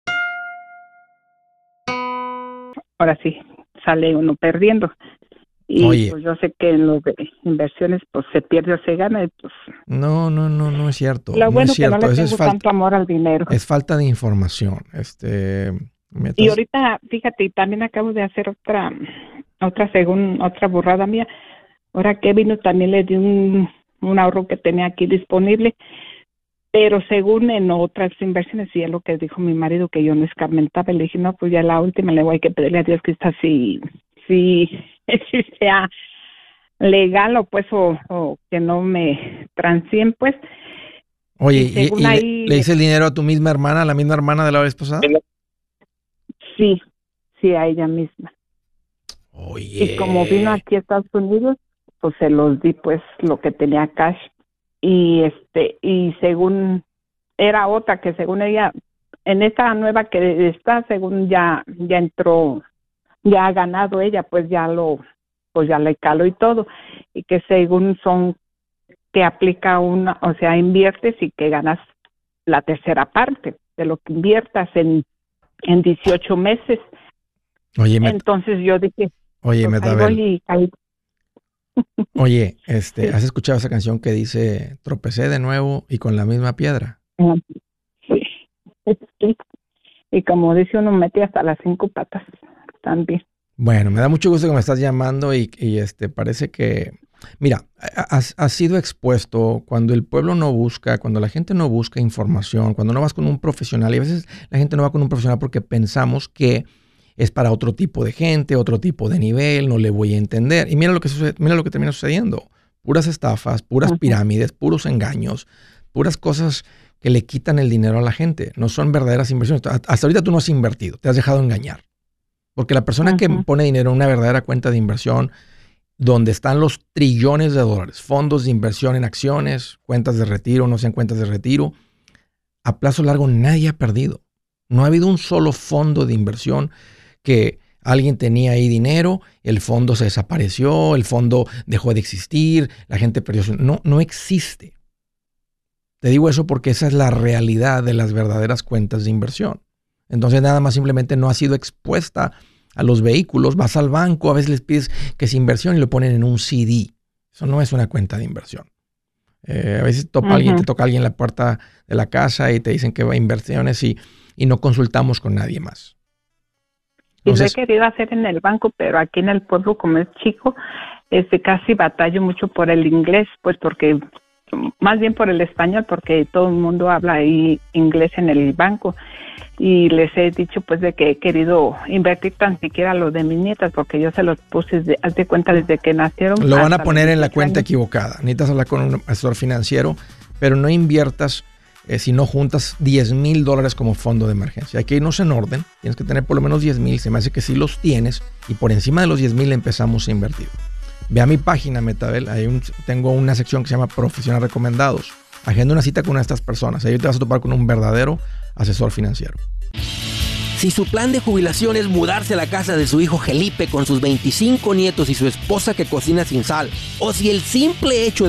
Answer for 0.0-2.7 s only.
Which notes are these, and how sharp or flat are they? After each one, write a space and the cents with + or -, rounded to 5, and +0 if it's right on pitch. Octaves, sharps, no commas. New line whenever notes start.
F5 +20
B3 +20